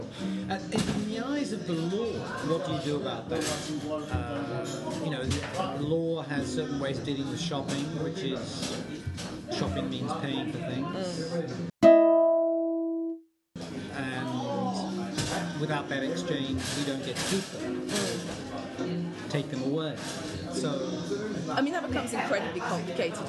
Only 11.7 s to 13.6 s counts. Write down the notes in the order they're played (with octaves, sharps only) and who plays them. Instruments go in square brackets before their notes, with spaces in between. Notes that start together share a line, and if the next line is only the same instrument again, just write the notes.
[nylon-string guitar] E4 D#5